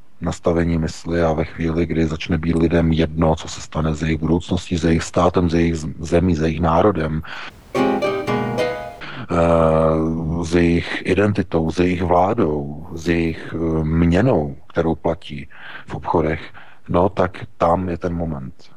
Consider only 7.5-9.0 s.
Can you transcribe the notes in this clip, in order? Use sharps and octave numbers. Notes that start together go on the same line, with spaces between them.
G#3 C4 D#4 F4 G4 C#5
D#4 G4 D5
B2 G#3 A#3 A#4
B4 D#5 F5 G#5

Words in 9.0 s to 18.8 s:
eh, s jejich identitou, s jejich vládou, s jejich eh, měnou, kterou platí v obchodech, no tak tam je ten moment.